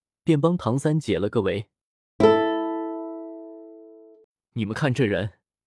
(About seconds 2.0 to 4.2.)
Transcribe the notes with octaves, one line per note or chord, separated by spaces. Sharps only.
E4 A4